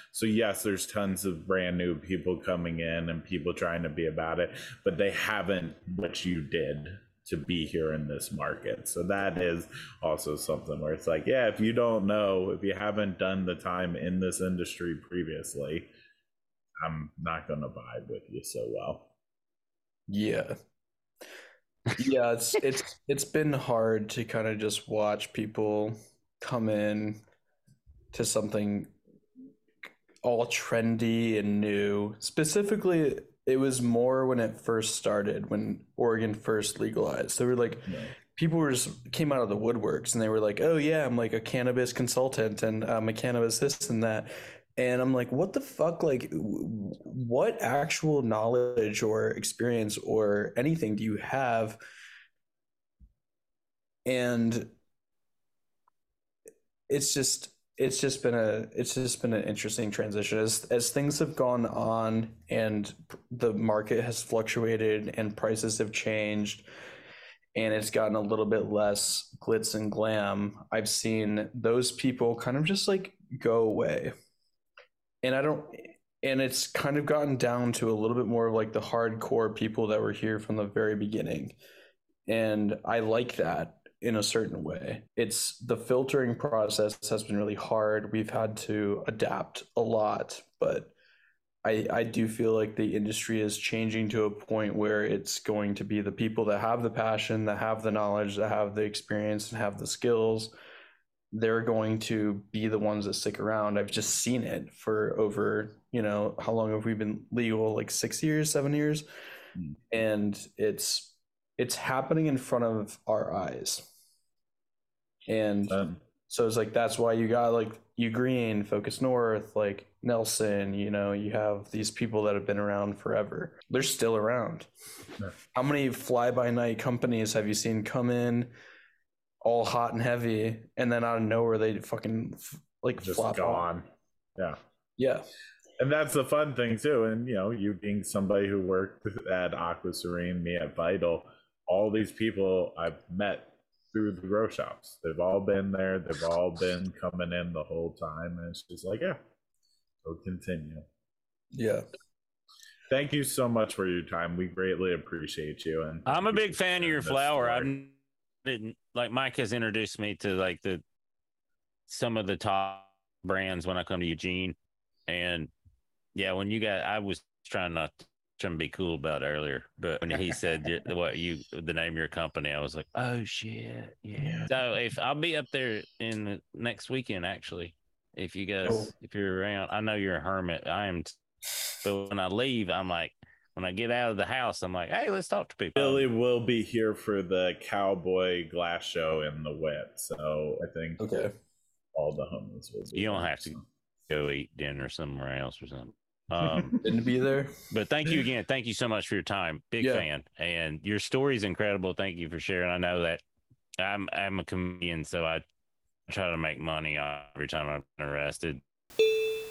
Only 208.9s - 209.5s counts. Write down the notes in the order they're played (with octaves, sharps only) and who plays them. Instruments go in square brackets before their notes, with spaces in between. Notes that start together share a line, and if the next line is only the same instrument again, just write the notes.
[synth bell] A4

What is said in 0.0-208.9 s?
So, yes, there's tons of brand new people coming in and people trying to be about it, but they haven't what you did to be here in this market. So, that is also something where it's like, yeah, if you don't know, if you haven't done the time in this industry previously, I'm not going to vibe with you so well. Yeah. Yeah, it's it's it's been hard to kind of just watch people come in to something all trendy and new. Specifically, it was more when it first started, when Oregon first legalized. They were like Yeah. people were just came out of the woodworks and they were like, "Oh yeah, I'm like a cannabis consultant and I'm a cannabis this and that." And I'm like, "What the fuck? Like, what actual knowledge or experience or anything do you have?" And it's just it's just been a it's just been an interesting transition. As as things have gone on and the market has fluctuated and prices have changed and it's gotten a little bit less glitz and glam i've seen those people kind of just like go away. And i don't and it's kind of gotten down to a little bit more of like the hardcore people that were here from the very beginning. And i like that in a certain way. It's the filtering process has been really hard. We've had to adapt a lot, but I I do feel like the industry is changing to a point where it's going to be the people that have the passion, that have the knowledge, that have the experience and have the skills. They're going to be the ones that stick around. I've just seen it for over, you know, how long have we been legal? Like six years, seven years? Hmm. And it's it's happening in front of our eyes. And Um, so it's like that's why you got like Eugreen, Focus North, like Nelson, you know, you have these people that have been around forever. They're still around. Yeah. How many fly by night companies have you seen come in all hot and heavy and then out of nowhere they fucking like just flop gone. Yeah. Yeah. and that's the fun thing too. And you know, you being somebody who worked at Aqua Serene, me at Vital, all these people I've met through the grow shops. They've all been there. They've all been coming in the whole time, and it's just like, yeah, we'll continue. Yeah. Thank you so much for your time. We greatly appreciate you. And I'm a big fan of your flower. I didn't like Mike has introduced me to like the some of the top brands when I come to Eugene, and yeah, when you got, I was trying not to trying to be cool about earlier, but when he said what you the name of your company, I was like, oh shit, yeah. So if I'll be up there in the next weekend, actually, if you guys Cool. if you're around, I know you're a hermit. I am, t- but when I leave, I'm like. When I get out of the house, I'm like, "Hey, let's talk to people." Billy will be here for the Cowboy Glass Show in the wet, so I think Okay. all the homies will. Be You don't there, have to. go eat dinner somewhere else or something. Um, Didn't be there. but thank you again. Thank you so much for your time. Big Yeah. fan. And your story is incredible. Thank you for sharing. I know that I'm I'm a comedian, so I try to make money every time I'm arrested.